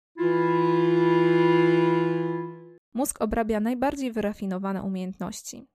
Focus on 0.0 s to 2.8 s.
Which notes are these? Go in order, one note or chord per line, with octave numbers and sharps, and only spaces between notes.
E3 E4 F4